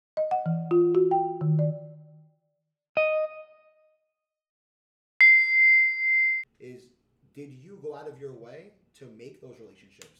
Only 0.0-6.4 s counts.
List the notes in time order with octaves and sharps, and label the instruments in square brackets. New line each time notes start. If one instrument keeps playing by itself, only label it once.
[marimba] D#5
F#5
E3
F4
F#4
G5
D#3
D5
[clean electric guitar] D#5
[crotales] C7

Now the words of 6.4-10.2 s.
is did you go out of your way to make those relationships?